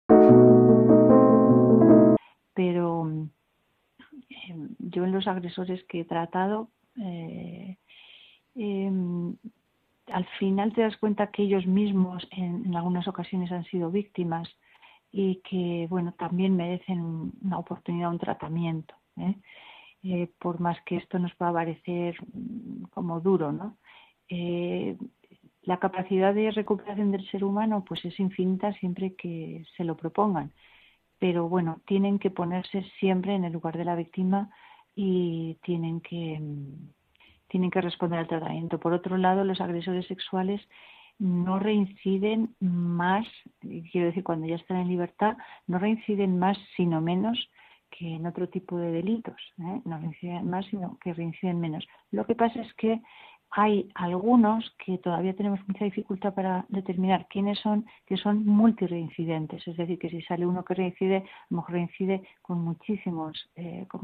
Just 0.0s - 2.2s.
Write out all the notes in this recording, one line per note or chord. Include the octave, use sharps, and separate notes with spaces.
A3 D#4 F#4
B2
A3
A3
A3 D#4
A3 C4
A3
B2
A3
E4
A3 D#4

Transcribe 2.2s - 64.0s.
pero mm, yo en los agresores que he tratado eh, em, al final te das cuenta que ellos mismos en, algunas ocasiones han sido víctimas y que bueno también merecen una oportunidad, un tratamiento, ¿eh? Eh, por más que esto nos pueda parecer mm, como duro, ¿no? la capacidad de recuperación del ser humano pues es infinita siempre que se lo propongan, pero bueno tienen que ponerse siempre en el lugar de la víctima y tienen que, tienen que responder al tratamiento. Por otro lado, los agresores sexuales no reinciden más, quiero decir, cuando ya están en libertad, no reinciden más, sino menos que en otro tipo de delitos. ¿eh? No reinciden más, sino que reinciden menos. Lo que pasa es que hay algunos que todavía tenemos mucha dificultad para determinar quiénes son, que son multireincidentes, es decir, que si sale uno que reincide, a lo mejor reincide con muchísimos, eh, con